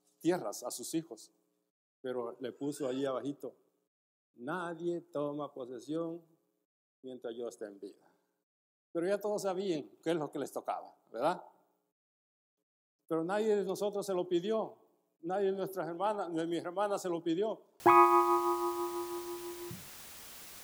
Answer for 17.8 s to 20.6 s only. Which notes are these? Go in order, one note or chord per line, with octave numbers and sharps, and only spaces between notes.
F4 G#5 B5 C#6 D#6